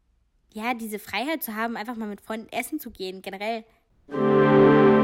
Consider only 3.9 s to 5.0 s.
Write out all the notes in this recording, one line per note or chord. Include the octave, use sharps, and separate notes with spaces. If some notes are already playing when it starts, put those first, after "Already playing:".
D3 A3 C4 G4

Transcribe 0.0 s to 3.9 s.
ja, diese Freiheit zu haben, einfach mal mit Freunden essen zu gehen, generell